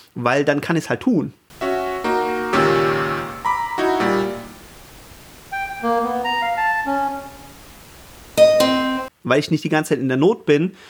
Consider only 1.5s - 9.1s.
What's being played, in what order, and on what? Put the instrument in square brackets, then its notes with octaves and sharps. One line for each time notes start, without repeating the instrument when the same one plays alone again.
[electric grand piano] C#4 F#4 E5
A#3 D#4 F#4
C#2 A#2 D#3 C#4 G4 E6
A#5 B5 D6
D#4 E4 F#4
A#2 G3
[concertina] G5
G5
A#3
B3
A#5
F5
A5
C#4
[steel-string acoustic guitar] D#5
C4